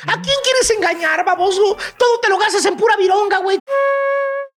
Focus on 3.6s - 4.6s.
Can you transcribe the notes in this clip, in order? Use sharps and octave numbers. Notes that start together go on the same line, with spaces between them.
C#5